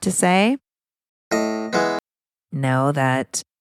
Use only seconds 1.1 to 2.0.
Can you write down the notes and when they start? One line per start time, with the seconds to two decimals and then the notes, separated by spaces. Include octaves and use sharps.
1.32 A2 D#5
1.73 E3 G#3 B3